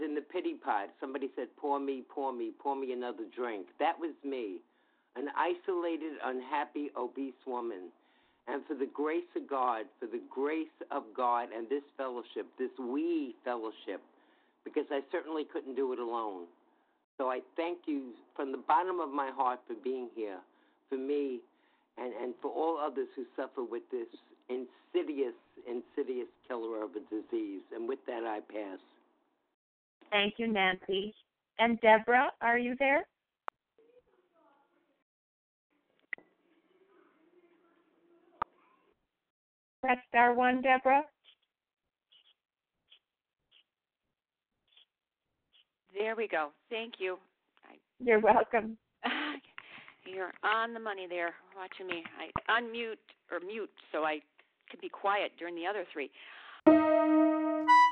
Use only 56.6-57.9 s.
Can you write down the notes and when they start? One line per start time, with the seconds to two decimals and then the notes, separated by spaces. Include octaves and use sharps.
56.67 D#4 E5
57.68 B5